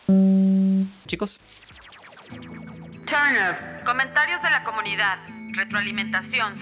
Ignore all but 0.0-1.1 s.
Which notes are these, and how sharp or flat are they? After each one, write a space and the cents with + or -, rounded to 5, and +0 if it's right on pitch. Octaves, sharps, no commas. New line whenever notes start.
G3 -40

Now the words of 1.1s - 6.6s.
chicos? Turn Off. Comentarios de la comunidad, retroalimentación,